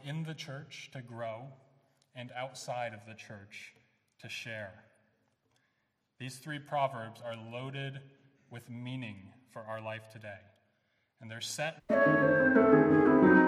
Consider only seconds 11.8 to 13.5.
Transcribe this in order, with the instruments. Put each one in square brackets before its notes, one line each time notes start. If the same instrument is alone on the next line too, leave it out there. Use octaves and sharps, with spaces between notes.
[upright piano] A3 [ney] C#5 D#5
[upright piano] D#3
[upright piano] D#3 [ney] C5
[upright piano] C4
[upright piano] A3 [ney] A4
[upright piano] D#3 [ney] G#4
[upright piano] D#3 [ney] G#4
[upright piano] C4 [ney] E4
[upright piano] F#3 [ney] D#4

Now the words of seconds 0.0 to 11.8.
in the church to grow and outside of the church to share. These three proverbs are loaded with meaning for our life today. And they're set